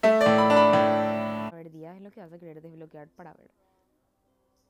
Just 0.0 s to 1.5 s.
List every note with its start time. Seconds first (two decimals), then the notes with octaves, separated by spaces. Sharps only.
0.03 A3 E5
0.21 D5
0.26 A2
0.38 B5
0.50 D4
0.56 B5
0.73 A2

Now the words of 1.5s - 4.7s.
haber días en los que vas a querer desbloquear para ver.